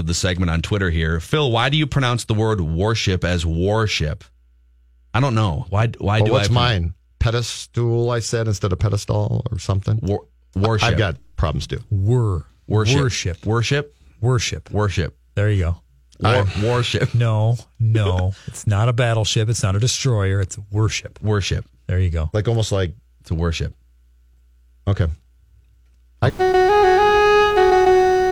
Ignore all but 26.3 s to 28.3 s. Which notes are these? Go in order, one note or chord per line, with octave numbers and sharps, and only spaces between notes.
F#4
F#4
G#4
F#4
G#4
F#4
F#4
F#4